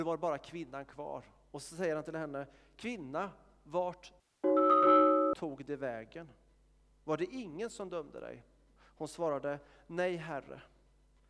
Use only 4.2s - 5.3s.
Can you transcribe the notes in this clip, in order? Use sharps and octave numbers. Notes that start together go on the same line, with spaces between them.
D#4 F#4 C#5
E6
D#6
D#4 F#4 C#5 E6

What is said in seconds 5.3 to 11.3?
tog det vägen? Var det ingen som dömde dig? Hon svarade, nej Herre.